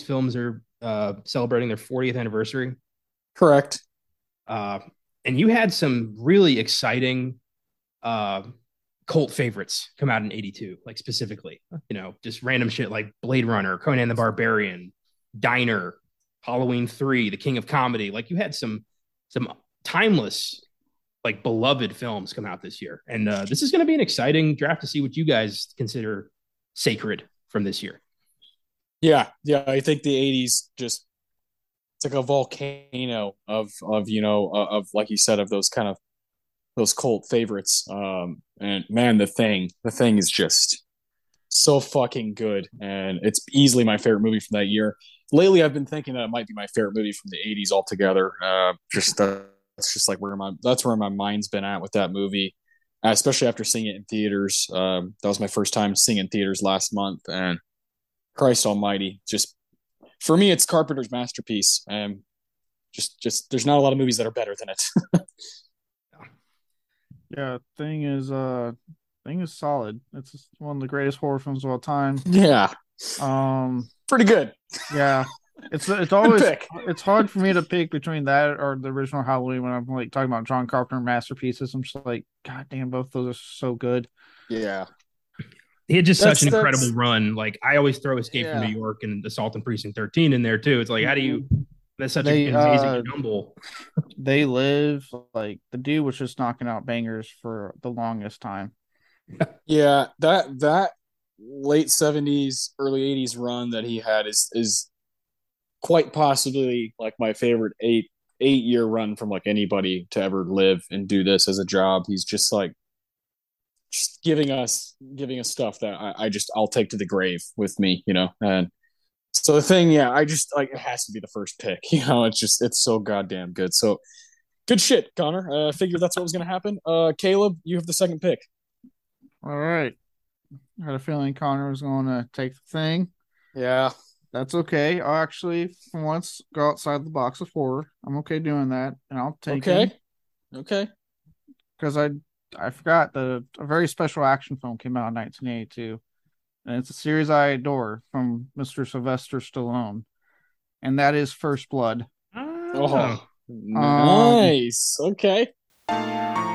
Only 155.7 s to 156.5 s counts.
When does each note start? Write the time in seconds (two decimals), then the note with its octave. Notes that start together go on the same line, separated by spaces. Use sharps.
155.89 A#2 A3 D#4 F5 A5
156.35 A2 F3 A#5 C#6